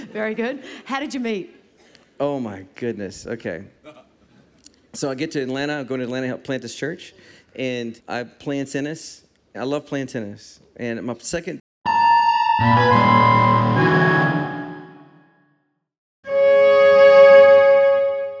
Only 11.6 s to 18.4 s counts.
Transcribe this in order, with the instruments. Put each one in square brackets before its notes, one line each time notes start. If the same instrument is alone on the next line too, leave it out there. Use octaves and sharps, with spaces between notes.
[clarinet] A5 [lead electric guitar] A#5
[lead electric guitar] A#2 [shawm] B5
[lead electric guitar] B4 [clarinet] G#5
[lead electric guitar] A#2 G3 [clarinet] C6
[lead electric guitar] D3 E3 [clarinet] F#4 [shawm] G#5
[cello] G#4 C#5